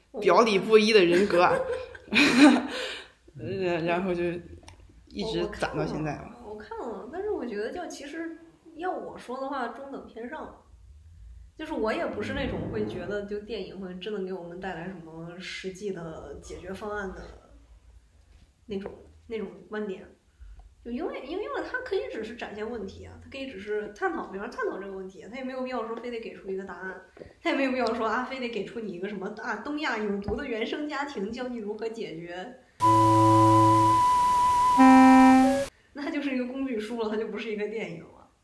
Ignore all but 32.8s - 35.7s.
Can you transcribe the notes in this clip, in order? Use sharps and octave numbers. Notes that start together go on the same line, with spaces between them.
A2 B5
C4
C#5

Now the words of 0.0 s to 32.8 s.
表里不一的人格啊，呃，然后就一直攒到现在。我看了，但是我觉得就其实要我说的话，中等偏上。就是我也不是那种会觉得就电影会真的给我们带来什么实际的解决方案的那种那种观点。就因为因为因为它可以只是展现问题啊，它可以只是探讨，比方探讨这个问题，它也没有必要说非得给出一个答案，它也没有必要说啊非得给出你一个什么啊东亚有毒的原生家庭教你如何解决，